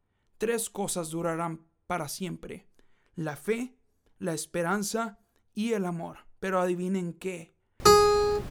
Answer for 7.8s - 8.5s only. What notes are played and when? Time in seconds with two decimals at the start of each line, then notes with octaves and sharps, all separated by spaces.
7.86 G#4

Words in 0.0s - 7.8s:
Tres cosas durarán para siempre. La fe, la esperanza y el amor. Pero adivinen qué.